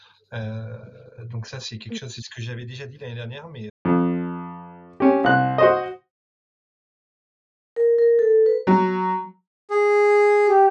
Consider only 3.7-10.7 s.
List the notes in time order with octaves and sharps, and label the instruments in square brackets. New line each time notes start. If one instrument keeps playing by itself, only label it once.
[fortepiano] F2
C#4 G4
C2 F#6
F#4 C5 D#5
[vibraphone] A#4
A#4
A4
B4
[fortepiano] F#3
[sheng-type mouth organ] G#4
[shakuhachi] G4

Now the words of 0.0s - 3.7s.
Euh, donc ça, c'est quelque chose, c'est ce que j'avais déjà dit l'année dernière, mais